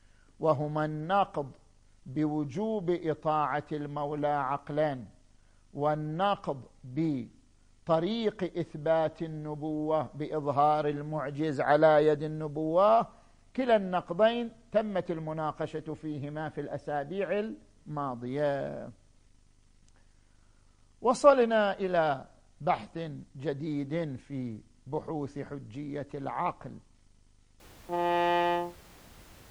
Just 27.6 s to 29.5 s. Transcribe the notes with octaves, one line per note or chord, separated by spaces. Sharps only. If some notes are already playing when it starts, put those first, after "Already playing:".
F3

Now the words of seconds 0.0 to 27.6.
وهما النقض بوجوب إطاعة المولى عقلا والنقض بطريق إثبات النبوة بإظهار المعجز على يد النبوة كلا النقضين تمت المناقشة فيهما في الأسابيع الماضية. وصلنا إلى بحث جديد في بحوث حجية العقل